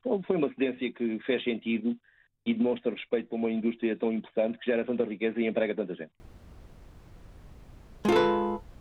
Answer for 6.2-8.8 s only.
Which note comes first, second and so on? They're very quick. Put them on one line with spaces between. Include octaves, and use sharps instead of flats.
G#3 F4 A4 B4